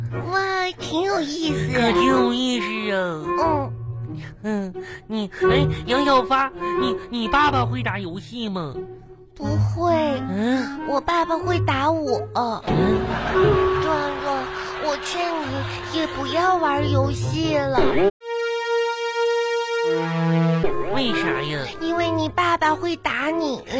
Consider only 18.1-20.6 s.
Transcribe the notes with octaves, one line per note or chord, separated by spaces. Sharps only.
A#4
E3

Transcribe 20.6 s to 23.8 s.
为啥呀？因为你爸爸会打你。